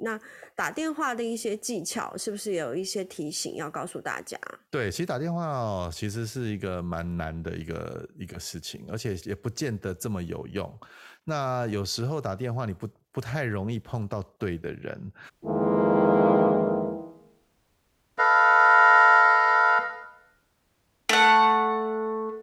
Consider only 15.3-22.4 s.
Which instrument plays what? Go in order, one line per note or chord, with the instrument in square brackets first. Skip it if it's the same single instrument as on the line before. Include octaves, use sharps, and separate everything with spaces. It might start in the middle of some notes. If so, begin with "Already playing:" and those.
[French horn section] F2 D#3 E3 G#3 A#3 E4
[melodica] A4 B4 D#5 F5
[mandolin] A3 F#5